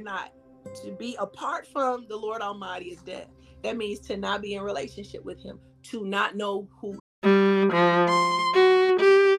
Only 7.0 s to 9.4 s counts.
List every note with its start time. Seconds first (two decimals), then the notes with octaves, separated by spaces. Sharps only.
7.24 G3
7.73 F3
8.08 C6
8.54 F#4
9.00 G4